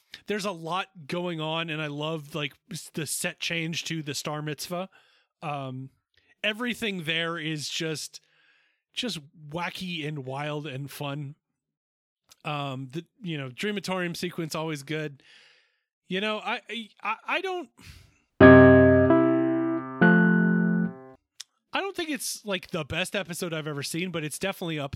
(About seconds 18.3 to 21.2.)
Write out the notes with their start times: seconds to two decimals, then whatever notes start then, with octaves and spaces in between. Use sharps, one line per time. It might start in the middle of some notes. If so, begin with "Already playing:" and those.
18.41 F#2 C3 D#5 G#6
19.10 E4
20.01 F3 A3 F#6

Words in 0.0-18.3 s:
there's a lot going on, and I love like the set change to the Star Mitzvah. Um, everything there is just just wacky and wild and fun. Um, the you know Dreamatorium sequence always good. You know, I I I don't.